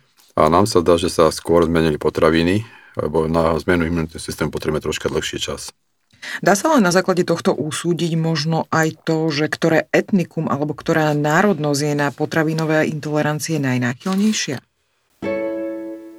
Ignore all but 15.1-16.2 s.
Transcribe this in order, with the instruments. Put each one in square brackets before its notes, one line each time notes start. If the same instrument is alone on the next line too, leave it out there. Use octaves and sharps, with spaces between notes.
[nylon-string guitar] E4 A4 C#5